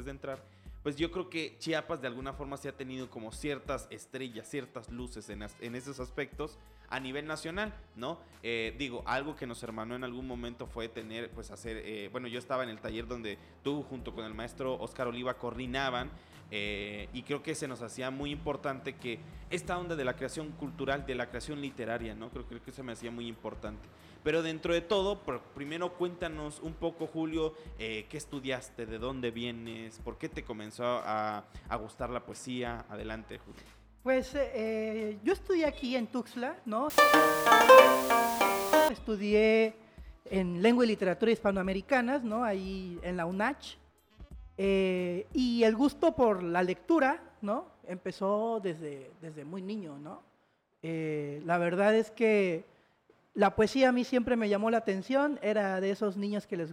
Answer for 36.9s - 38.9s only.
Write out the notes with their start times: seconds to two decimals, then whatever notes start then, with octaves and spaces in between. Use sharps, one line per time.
36.98 D5
37.14 D#3
37.46 A#3
37.52 A4
37.61 A#4
37.69 C5
37.78 C3 D5
38.10 A#3
38.41 G3
38.73 D#4